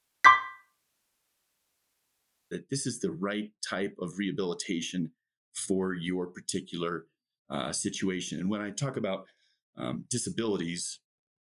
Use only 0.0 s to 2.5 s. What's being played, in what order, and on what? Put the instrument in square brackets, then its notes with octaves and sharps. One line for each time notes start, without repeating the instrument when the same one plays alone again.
[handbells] C6 D6 G6 B6